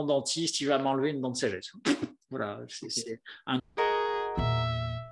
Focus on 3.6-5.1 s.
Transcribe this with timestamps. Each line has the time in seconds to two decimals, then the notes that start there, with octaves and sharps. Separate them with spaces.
3.78 F#4 G#4 A#4 D#5
4.37 E2 A#2 E5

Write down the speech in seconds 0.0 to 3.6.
dentiste, il va m'enlever une dent de sagesse. Voilà, c'est un